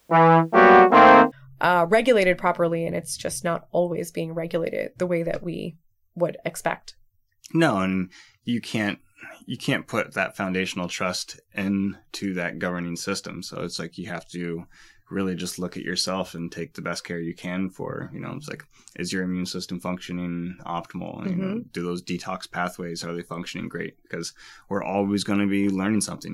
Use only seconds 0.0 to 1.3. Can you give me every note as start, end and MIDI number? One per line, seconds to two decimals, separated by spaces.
0.11 0.39 52
0.53 0.83 54
0.53 0.83 55
0.53 0.83 58
0.53 0.83 59
0.53 0.83 66
0.53 0.83 67
0.91 1.21 51
0.91 1.21 57
0.91 1.21 58
0.91 1.21 60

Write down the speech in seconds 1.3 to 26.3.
uh regulated properly and it's just not always being regulated the way that we would expect. No, and you can't you can't put that foundational trust into that governing system. So it's like you have to really just look at yourself and take the best care you can for, you know, it's like, is your immune system functioning optimal? And, you know, do those detox pathways, are they functioning great? Because we're always going to be learning something,